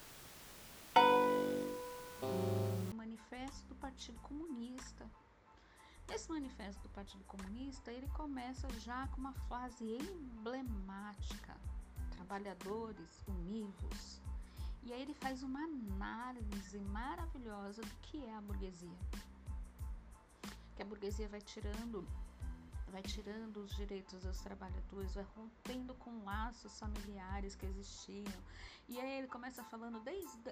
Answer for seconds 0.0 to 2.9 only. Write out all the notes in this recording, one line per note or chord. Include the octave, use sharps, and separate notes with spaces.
G1 B4 F#5 A#5
G#2 C3 F#3